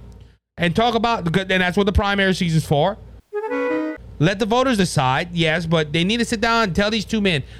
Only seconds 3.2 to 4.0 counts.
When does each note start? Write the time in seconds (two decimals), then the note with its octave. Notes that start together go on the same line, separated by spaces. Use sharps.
3.33 G#4
3.41 A4
3.49 C#4 B4
3.70 D#4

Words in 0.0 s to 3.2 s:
and talk about. And that's what the primary season's for.